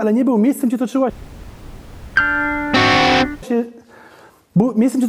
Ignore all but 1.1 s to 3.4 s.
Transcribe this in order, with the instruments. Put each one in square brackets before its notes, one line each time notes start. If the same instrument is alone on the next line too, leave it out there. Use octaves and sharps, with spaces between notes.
[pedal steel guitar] D4 F6 G6
[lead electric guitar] C4 F#4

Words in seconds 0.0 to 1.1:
ale nie był miejscem, gdzie toczyła